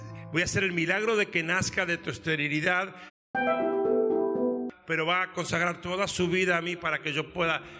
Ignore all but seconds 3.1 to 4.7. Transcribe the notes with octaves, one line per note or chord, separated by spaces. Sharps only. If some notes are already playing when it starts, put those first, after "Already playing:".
B3 G5
E5
E4 G4
G4
B3 A4
E4 G4
B3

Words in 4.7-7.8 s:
pero va a consagrar toda su vida a mí para que yo pueda